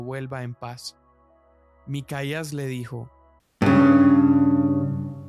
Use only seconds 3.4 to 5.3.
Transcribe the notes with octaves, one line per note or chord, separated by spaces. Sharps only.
G2 C#3